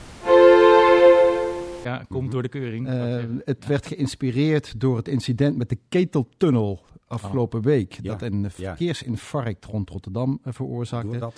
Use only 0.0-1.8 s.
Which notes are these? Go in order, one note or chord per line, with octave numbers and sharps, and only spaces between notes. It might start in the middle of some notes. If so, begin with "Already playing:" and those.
F4 A4 C5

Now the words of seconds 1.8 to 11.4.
ja, komt door de keuring. Eh, zeggen. het werd geïnspireerd door het incident met de keteltunnel afgelopen week. Ja, Dat een verkeersinfarct rond Rotterdam eh, veroorzaakte.